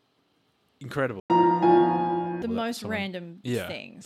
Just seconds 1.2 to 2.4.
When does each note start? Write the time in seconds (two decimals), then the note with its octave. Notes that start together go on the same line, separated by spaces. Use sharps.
1.30 F3 A#5
1.62 F3 G#5